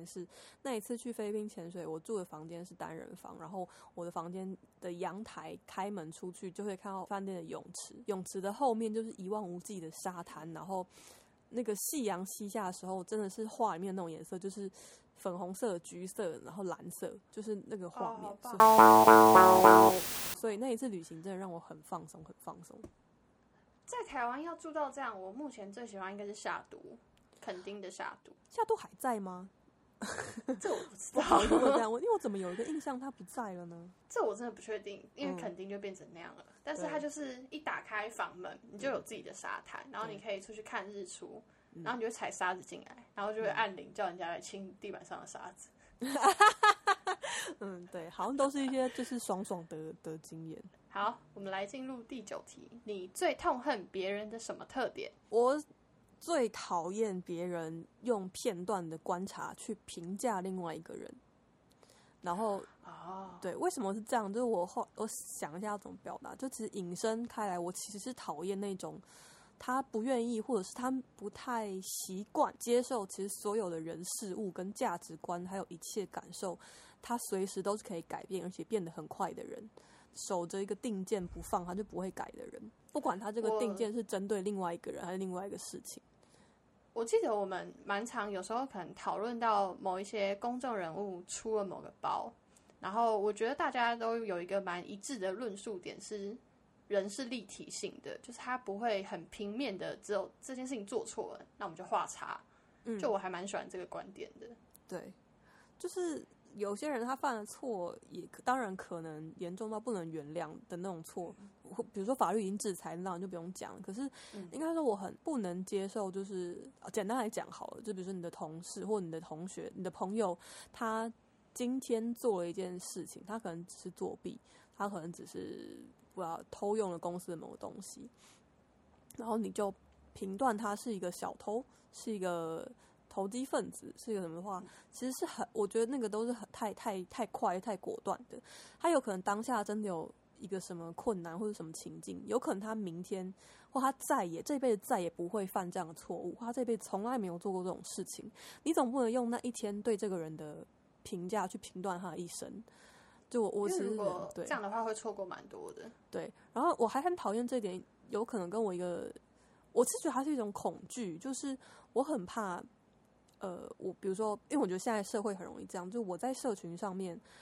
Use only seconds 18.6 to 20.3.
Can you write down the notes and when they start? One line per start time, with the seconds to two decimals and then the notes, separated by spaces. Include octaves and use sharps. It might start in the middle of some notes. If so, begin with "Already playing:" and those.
Already playing: A3
18.78 A2
19.07 A2
19.35 F#3
19.64 A2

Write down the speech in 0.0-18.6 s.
是那一次去菲律宾潜水，我住的房间是单人房，然后我的房间的阳台开门出去就会看到饭店的泳池，泳池的后面就是一望无际的沙滩，然后那个夕阳西下的时候，真的是画里面那种颜色，就是粉红色、橘色，然后蓝色，就是那个画面。